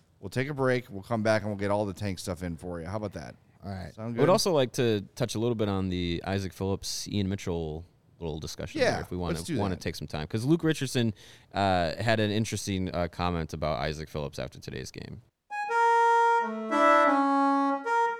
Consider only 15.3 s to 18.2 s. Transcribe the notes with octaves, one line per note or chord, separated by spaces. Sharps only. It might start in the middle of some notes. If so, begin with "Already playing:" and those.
G#5
A#4
A3
D4 E4 E5
C#4
A#4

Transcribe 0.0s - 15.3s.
We'll take a break. We'll come back and we'll get all the tank stuff in for you. How about that? All right. Sound I would also like to touch a little bit on the Isaac Phillips, Ian Mitchell little discussion. Yeah, there if we want to want to take some time because Luke Richardson uh, had an interesting uh, comment about Isaac Phillips after today's game.